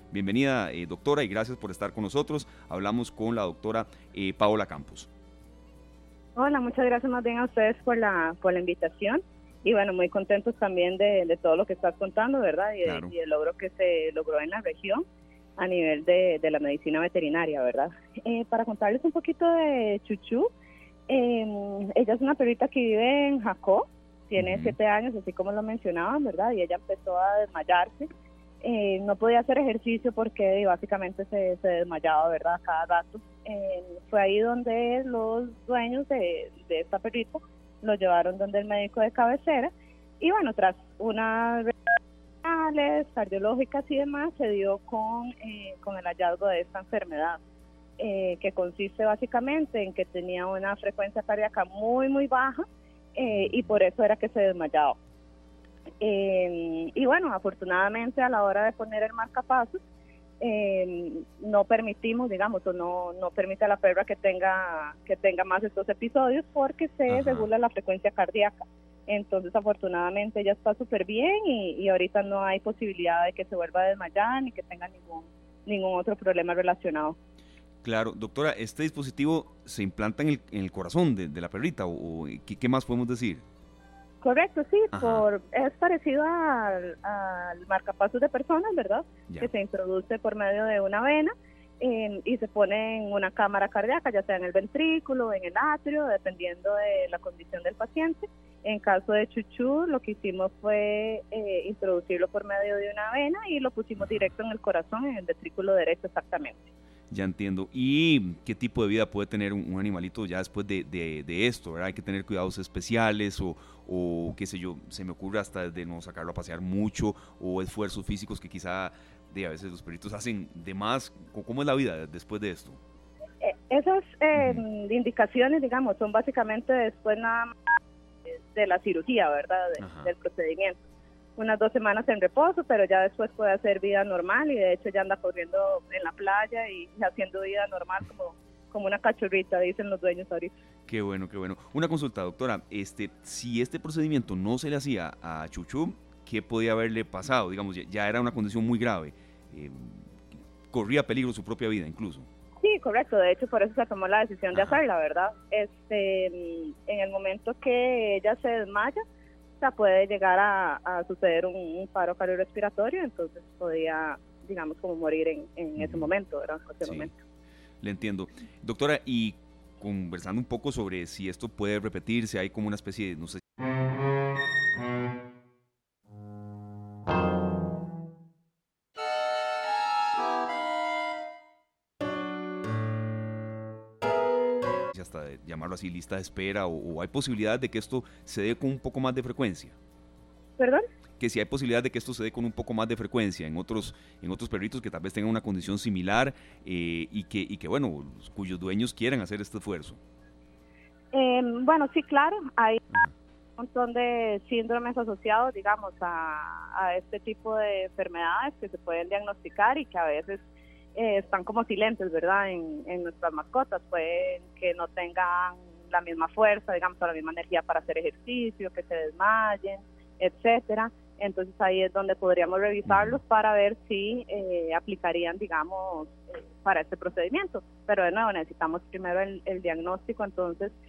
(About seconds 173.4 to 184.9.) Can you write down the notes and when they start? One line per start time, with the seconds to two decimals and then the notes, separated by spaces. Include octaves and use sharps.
173.61 C3
173.93 C#3
174.38 A#6
174.76 B2
176.08 G#2
177.07 F2 D3 D#3 F#3 C5
177.41 E3
178.97 A4 D#5 F#5 E6 F6
179.65 G#5 A#5
180.17 B3 E4 G4
180.48 D#4 F5 B5
182.01 F#3 D4
182.64 A2
184.02 B3 G#4 A#4 E5
184.62 F#3 C#4 C5 B5